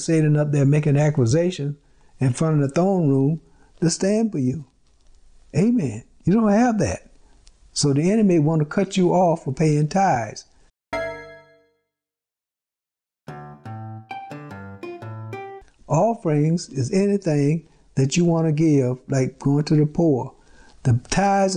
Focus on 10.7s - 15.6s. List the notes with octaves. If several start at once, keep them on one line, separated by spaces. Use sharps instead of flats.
G1 D3 A#4 E5 G#6 C7
D2
A2
G5
D3
G2
F4
A2
G4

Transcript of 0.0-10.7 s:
Satan up there making accusation in front of the throne room to stand for you. Amen. You don't have that. So the enemy want to cut you off for paying tithes.